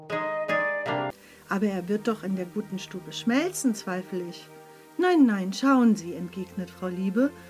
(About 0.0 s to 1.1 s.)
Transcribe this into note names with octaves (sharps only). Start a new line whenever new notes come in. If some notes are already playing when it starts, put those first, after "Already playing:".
Already playing: D#3
G#3 D#4 G#4 D#5
G#3 D#4 G#4 D5
C3 G3 A#3 D4 F5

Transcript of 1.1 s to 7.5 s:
Aber er wird doch in der guten Stube schmelzen, zweifle ich. Nein, nein, schauen Sie, entgegnet Frau Liebe